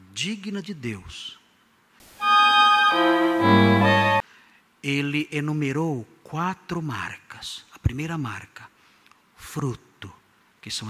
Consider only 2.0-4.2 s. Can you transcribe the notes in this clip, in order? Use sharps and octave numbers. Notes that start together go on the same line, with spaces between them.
G#5 D#6 G6
F3 E4
G#2 G3 A#3 C#4 E4
C#5 D#5 A5